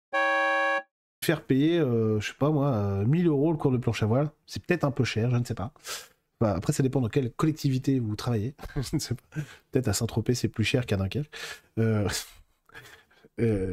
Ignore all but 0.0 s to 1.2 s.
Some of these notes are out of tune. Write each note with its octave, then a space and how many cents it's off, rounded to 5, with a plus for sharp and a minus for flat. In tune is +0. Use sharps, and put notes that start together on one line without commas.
D#4 +40 C#5 +0 G5 +0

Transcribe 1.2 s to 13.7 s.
faire payer, euh, je sais pas moi, 1000 euh, euros le cours de planche à voile. C'est peut-être un peu cher, je ne sais pas. après, ça dépend dans quelle collectivité vous travaillez. Peut-être à Saint-Tropez, c'est plus cher qu'à Dunkerque. Euh, euh,